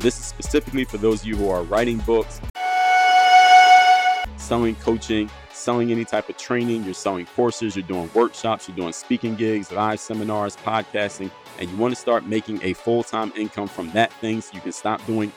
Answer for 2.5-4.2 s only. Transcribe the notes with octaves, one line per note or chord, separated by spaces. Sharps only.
F#5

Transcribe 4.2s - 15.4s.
selling coaching, selling any type of training, you're selling courses, you're doing workshops, you're doing speaking gigs, live seminars, podcasting, and you want to start making a full time income from that thing so you can stop doing